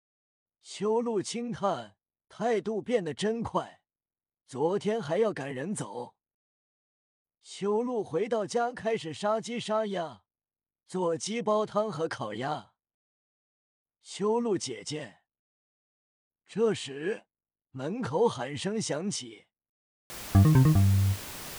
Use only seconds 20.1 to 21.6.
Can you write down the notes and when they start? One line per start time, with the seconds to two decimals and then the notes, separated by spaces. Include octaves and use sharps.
20.35 G2
20.45 D#3
20.55 C3
20.65 D#3
20.75 G2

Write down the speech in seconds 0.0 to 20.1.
秋露轻叹，态度变得真快。昨天还要赶人走，修路回到家开始杀鸡杀鸭，做鸡煲汤和烤鸭。修路姐姐，这时门口喊声响起，